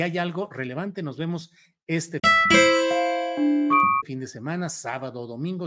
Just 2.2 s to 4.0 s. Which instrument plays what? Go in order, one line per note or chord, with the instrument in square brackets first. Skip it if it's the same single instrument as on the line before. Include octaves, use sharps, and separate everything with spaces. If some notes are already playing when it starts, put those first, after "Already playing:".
[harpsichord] E5 [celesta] E6 B6
[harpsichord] E4 C5
[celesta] F5
D4
C#6 D#6 D7